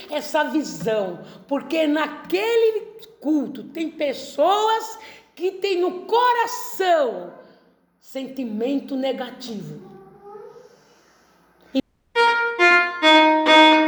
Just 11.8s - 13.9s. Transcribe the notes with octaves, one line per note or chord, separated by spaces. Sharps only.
A#4
F4
D#4
D#4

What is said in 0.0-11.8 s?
essa visão, porque naquele culto tem pessoas que têm no coração sentimento negativo. E